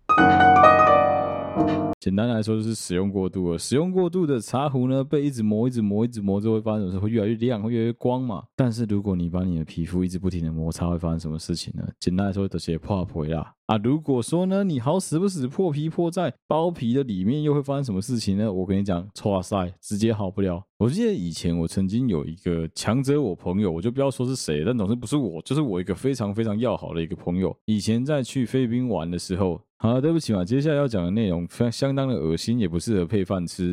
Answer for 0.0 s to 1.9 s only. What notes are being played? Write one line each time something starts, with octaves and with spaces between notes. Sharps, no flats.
D#6
F#1 F#2 D#3 F#5 F#6
F#5 F#6
D6
D#5 D#6
D#6
D5 D6
G1 G2 D#3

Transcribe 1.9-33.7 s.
简单来说就是使用过度了。使用过度的茶壶呢，被一直磨、一直磨、一直磨，之后会发生什么事？会越来越亮，会越来越光嘛。但是如果你把你的皮肤一直不停的摩擦，会发生什么事情呢？简单来说就是破皮啦。啊，如果说呢，你好死不死破皮破在包皮的里面，又会发生什么事情呢？我跟你讲，哇塞，直接好不了。我记得以前我曾经有一个强者，我朋友，我就不要说是谁，但总之不是我，就是我一个非常非常要好的一个朋友。以前在去菲律宾玩的时候。好了，对不起嘛，接下来要讲的内容非常相当的恶心，也不适合配饭吃。